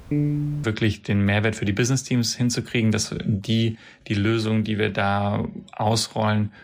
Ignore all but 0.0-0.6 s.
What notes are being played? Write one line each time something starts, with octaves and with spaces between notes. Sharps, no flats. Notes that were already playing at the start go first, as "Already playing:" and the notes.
D3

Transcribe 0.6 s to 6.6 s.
wirklich den Mehrwert für die Business Teams hinzukriegen, dass die die Lösung, die wir da ausrollen,